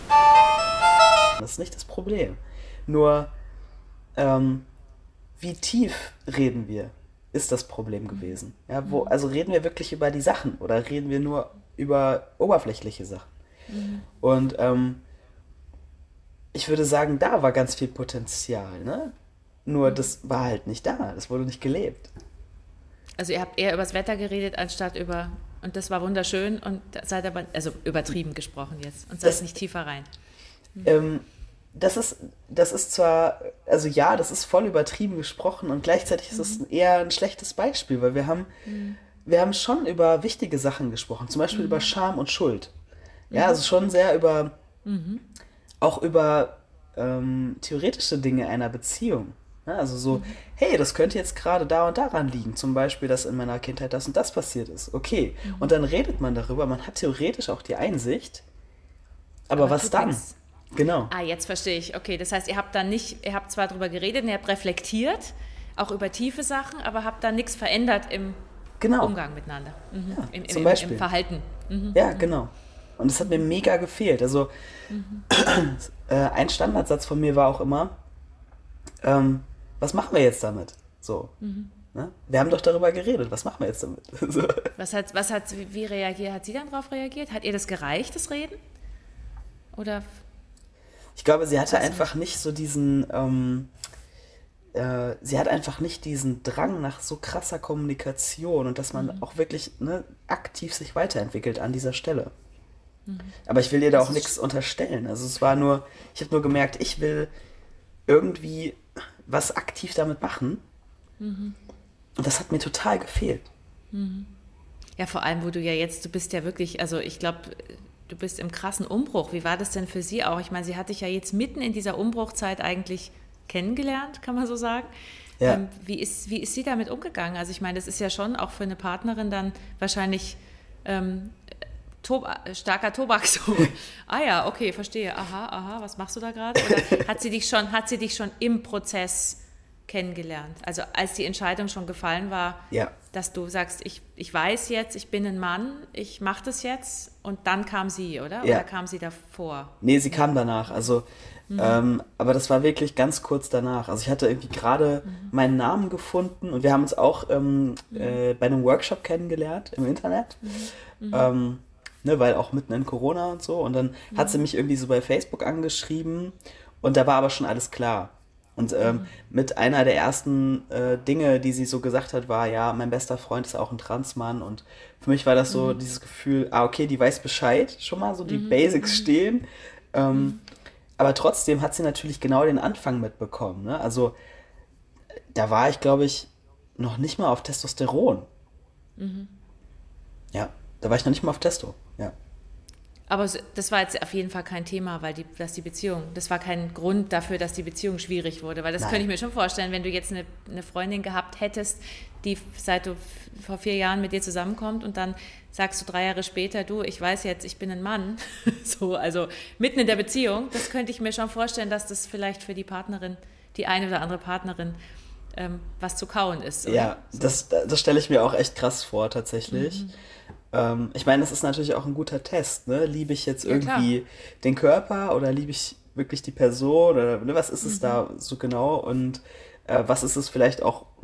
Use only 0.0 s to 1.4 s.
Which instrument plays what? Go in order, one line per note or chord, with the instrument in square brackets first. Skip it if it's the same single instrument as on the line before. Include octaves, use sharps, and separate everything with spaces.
[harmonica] D5 [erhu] A5
[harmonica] C5 D#5
E5
[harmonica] F5 [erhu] A5
[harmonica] E5
E5
D#5